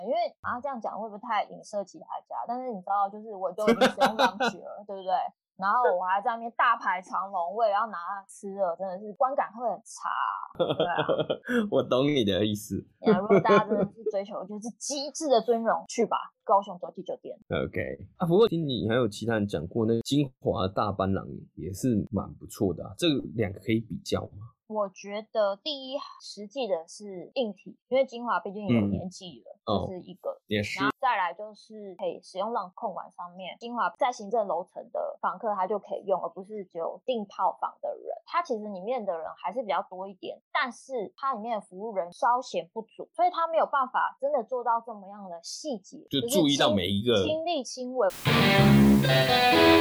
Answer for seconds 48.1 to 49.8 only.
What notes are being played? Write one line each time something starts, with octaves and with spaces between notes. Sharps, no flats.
D3 A#3
G3
C#2
C5 E5
B3
E4 G#4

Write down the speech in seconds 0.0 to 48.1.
因为啊，这样讲会不会太影射其他家？但是你知道，就是我都已经使用上去了， 对不对？然后我还在那边大排长龙，我也要拿它吃了，真的是观感会很差、啊。对啊，我懂你的意思。如果大家真的是追求就是极致的尊荣，去吧，高雄洲际酒店。OK 啊，不过听你还有其他人讲过，那个金华大班郎也是蛮不错的啊。这两个可以比较吗？我觉得第一实际的是硬体，因为精华毕竟有年纪了，这、嗯、是一个。哦、也是。然后再来就是可以使用浪控管上面，精华在行政楼层的房客他就可以用，而不是只有订套房的人。他其实里面的人还是比较多一点，但是它里面的服务人稍显不足，所以他没有办法真的做到这么样的细节，就注意到每一个亲力亲为。